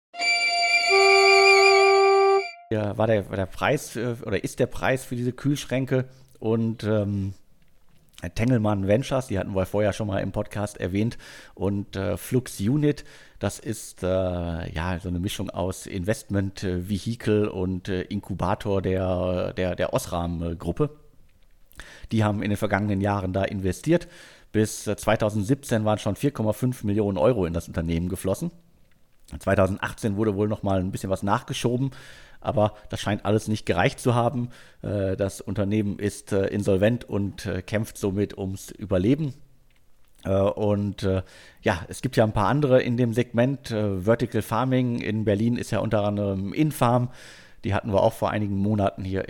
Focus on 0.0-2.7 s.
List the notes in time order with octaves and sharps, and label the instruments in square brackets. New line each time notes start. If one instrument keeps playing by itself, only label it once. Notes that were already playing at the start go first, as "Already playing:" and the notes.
[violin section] F5 D7
[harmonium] G4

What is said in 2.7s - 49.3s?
äh, war, der, war der Preis äh, oder ist der Preis für diese Kühlschränke. Und ähm, Tengelmann Ventures, die hatten wir vorher schon mal im Podcast erwähnt, und äh, Flux Unit, das ist äh, ja so eine Mischung aus Investment äh, Vehicle und äh, Inkubator der, der, der Osram-Gruppe. Die haben in den vergangenen Jahren da investiert. Bis 2017 äh, waren schon 4,5 Millionen Euro in das Unternehmen geflossen. 2018 wurde wohl noch mal ein bisschen was nachgeschoben, aber das scheint alles nicht gereicht zu haben. Äh, das Unternehmen ist äh, insolvent und äh, kämpft somit ums Überleben. Und ja, es gibt ja ein paar andere in dem Segment. Vertical Farming in Berlin ist ja unter anderem Infarm. Die hatten wir auch vor einigen Monaten hier